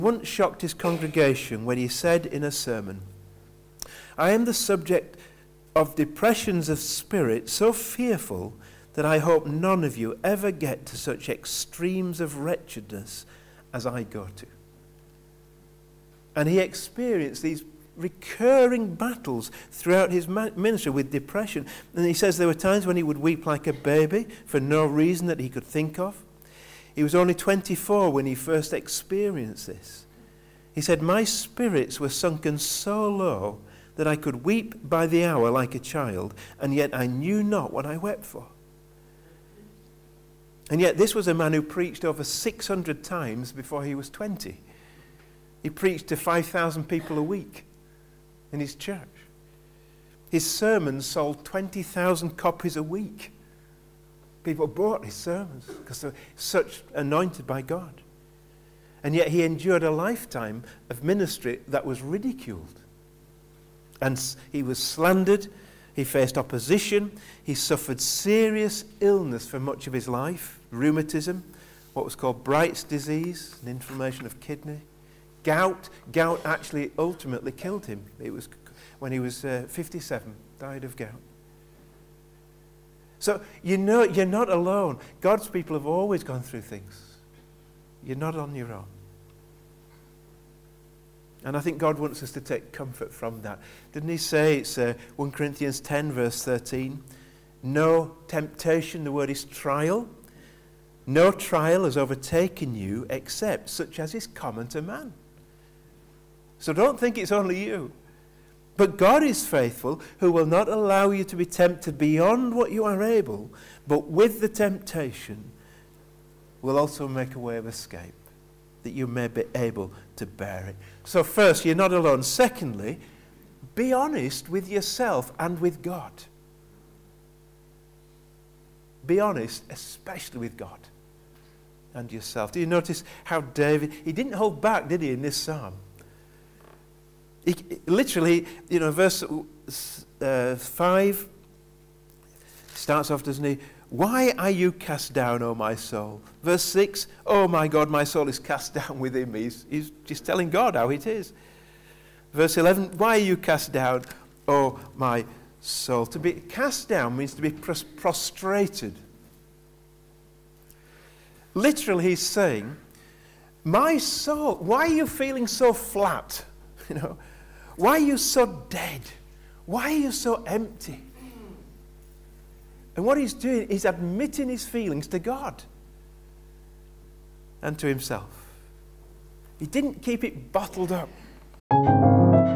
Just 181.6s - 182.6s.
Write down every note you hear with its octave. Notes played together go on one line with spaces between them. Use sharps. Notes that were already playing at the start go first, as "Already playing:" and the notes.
C#3 G#5
G#1 G5
G#1 F5
F3
E5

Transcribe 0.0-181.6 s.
once shocked his congregation when he said in a sermon, I am the subject of depressions of spirit so fearful that I hope none of you ever get to such extremes of wretchedness as I go to. And he experienced these recurring battles throughout his ministry with depression. And he says there were times when he would weep like a baby for no reason that he could think of. He was only 24 when he first experienced this. He said, My spirits were sunken so low that I could weep by the hour like a child, and yet I knew not what I wept for. And yet, this was a man who preached over 600 times before he was 20. He preached to 5,000 people a week in his church. His sermons sold 20,000 copies a week. People bought his sermons because they're such anointed by God. And yet he endured a lifetime of ministry that was ridiculed. And he was slandered. He faced opposition. He suffered serious illness for much of his life rheumatism, what was called Bright's disease, an inflammation of kidney Gout, gout actually ultimately killed him. It was when he was uh, 57, died of gout. So you know you're not alone. God's people have always gone through things. You're not on your own. And I think God wants us to take comfort from that. Didn't he say, it's uh, 1 Corinthians 10, verse 13, no temptation, the word is trial. No trial has overtaken you except such as is common to man. So don't think it's only you. But God is faithful, who will not allow you to be tempted beyond what you are able, but with the temptation will also make a way of escape, that you may be able to bear it. So, first, you're not alone. Secondly, be honest with yourself and with God. Be honest, especially with God and yourself. Do you notice how David, he didn't hold back, did he, in this psalm? He, literally, you know, verse uh, 5 starts off, doesn't he? Why are you cast down, O my soul? Verse 6, Oh my God, my soul is cast down within me. He's, he's just telling God how it is. Verse 11, Why are you cast down, O my soul? To be cast down means to be prostrated. Literally, he's saying, My soul, why are you feeling so flat? You know, why are you so dead? Why are you so empty? And what he's doing is admitting his feelings to God and to himself. He didn't keep it bottled up.